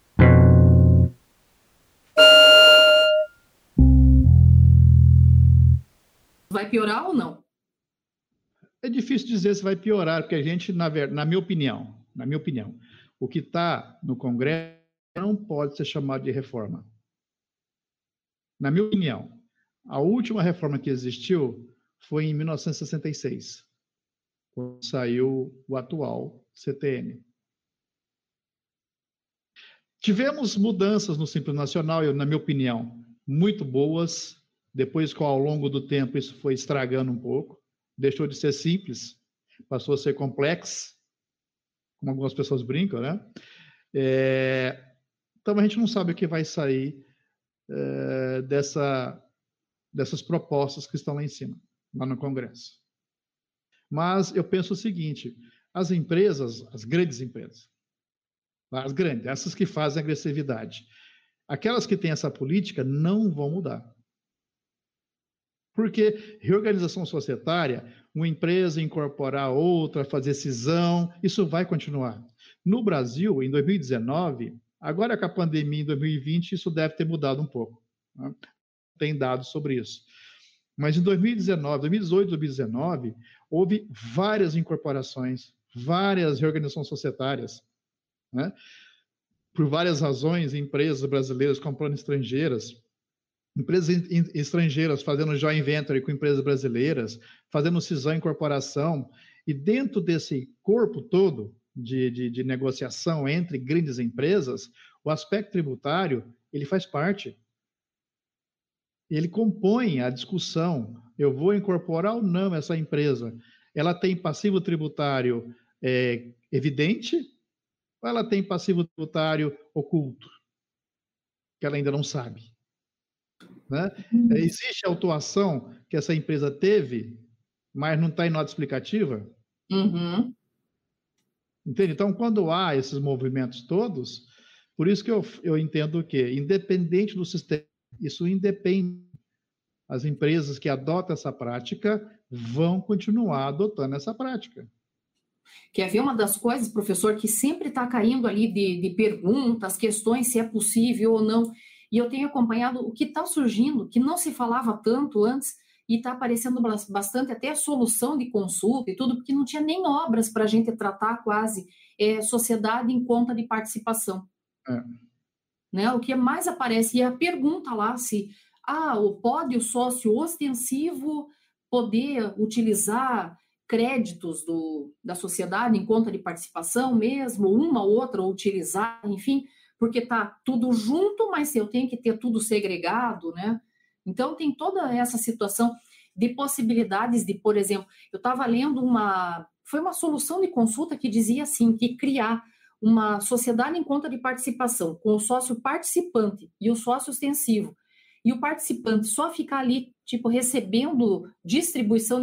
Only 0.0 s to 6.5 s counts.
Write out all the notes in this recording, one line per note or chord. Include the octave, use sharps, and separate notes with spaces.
F2 B2
D#5 F6
C2 C4
E1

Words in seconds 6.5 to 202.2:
vai piorar ou não? É difícil dizer se vai piorar, porque a gente, na, na minha opinião, na minha opinião, o que está no Congresso não pode ser chamado de reforma na minha opinião, a última reforma que existiu foi em 1966, quando saiu o atual CTN. Tivemos mudanças no Simples Nacional, eu, na minha opinião, muito boas. Depois, ao longo do tempo, isso foi estragando um pouco. Deixou de ser simples, passou a ser complexo, como algumas pessoas brincam, né? É, então, a gente não sabe o que vai sair é, dessa, dessas propostas que estão lá em cima, lá no Congresso. Mas eu penso o seguinte: as empresas, as grandes empresas, as grandes, essas que fazem agressividade, aquelas que têm essa política não vão mudar. Porque reorganização societária, uma empresa incorporar outra, fazer cisão, isso vai continuar. No Brasil, em 2019, agora com a pandemia em 2020, isso deve ter mudado um pouco. Né? Tem dados sobre isso. Mas em 2019, 2018, 2019, houve várias incorporações, várias reorganizações societárias, né? por várias razões, empresas brasileiras comprando estrangeiras, empresas estrangeiras fazendo joint venture com empresas brasileiras, fazendo cisão incorporação, e dentro desse corpo todo de, de, de negociação entre grandes empresas, o aspecto tributário ele faz parte. Ele compõe a discussão. Eu vou incorporar ou não essa empresa? Ela tem passivo tributário é, evidente ou ela tem passivo tributário oculto? Que ela ainda não sabe. Né? Uhum. Existe autuação que essa empresa teve, mas não está em nota explicativa? Uhum. Entende? Então, quando há esses movimentos todos, por isso que eu, eu entendo que, independente do sistema, isso independe. As empresas que adotam essa prática vão continuar adotando essa prática. Quer ver uma das coisas, professor, que sempre está caindo ali de, de perguntas, questões se é possível ou não. E eu tenho acompanhado o que está surgindo, que não se falava tanto antes, e está aparecendo bastante até a solução de consulta e tudo, porque não tinha nem obras para a gente tratar quase é, sociedade em conta de participação. É. Né? O que mais aparece, e a pergunta lá se ah, pode o sócio ostensivo poder utilizar créditos do, da sociedade em conta de participação mesmo, uma ou outra utilizar, enfim, porque está tudo junto, mas eu tenho que ter tudo segregado, né? Então tem toda essa situação de possibilidades de, por exemplo, eu estava lendo uma, foi uma solução de consulta que dizia assim, que criar uma sociedade em conta de participação com o sócio participante e o sócio ostensivo, e o participante só ficar ali, tipo, recebendo distribuição